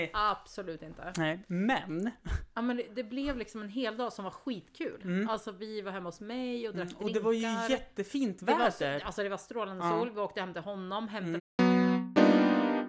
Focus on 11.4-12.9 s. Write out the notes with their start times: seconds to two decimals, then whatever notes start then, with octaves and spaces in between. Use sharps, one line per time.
11.59 F#3 B3
12.16 G3 A#3 B3 D4 D#4 F4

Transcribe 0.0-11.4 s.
inte. Absolut inte. Nej, men. Ja, men det, det blev liksom en hel dag som var skitkul. Mm. Alltså vi var hemma hos mig och drack Mm, och det var ju jättefint Det var, så, väder. alltså det var strålande Ja. sol, vi åkte hem till honom, hämtade Mm.